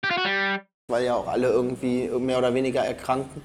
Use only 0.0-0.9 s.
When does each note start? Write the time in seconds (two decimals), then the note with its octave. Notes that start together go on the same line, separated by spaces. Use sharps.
0.04 G4
0.11 F4
0.18 F#4
0.24 G3